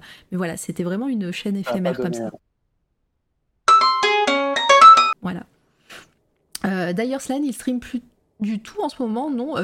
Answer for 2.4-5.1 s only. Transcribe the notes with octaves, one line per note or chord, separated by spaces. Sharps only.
E6
C6
G#4
C#4
A#5
C#5
E6
D#6